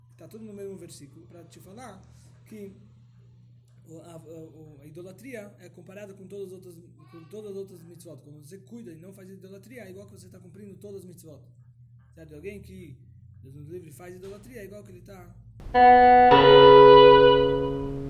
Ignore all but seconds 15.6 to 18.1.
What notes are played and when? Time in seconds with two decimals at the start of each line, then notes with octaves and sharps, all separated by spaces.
15.75 B3
16.31 C#3 A#4 B4 A5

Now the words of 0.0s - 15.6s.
Está tudo no mesmo versículo para te falar que o- a, a- a idolatria é comparada com todas as outras com todas as outras mitzvot. Quando você cuida e não faz idolatria, é igual que você está cumprindo todas as mitzvot. Certo? Alguém que Deus nos livre faz idolatria, é igual que ele está